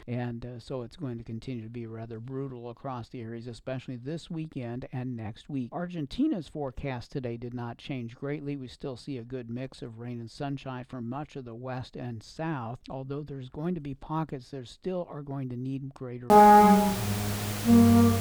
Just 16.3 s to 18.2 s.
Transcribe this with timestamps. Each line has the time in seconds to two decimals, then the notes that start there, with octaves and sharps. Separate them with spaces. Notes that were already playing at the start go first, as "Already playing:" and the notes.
Already playing: G#3
16.58 G3
16.93 G#2
17.64 G2 A#3